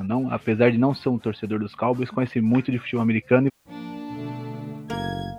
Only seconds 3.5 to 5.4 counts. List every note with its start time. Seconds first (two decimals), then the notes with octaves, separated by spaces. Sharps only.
3.68 F3 A#3 D4
4.12 B2 D3 A3
4.90 F#1 A#3 G#6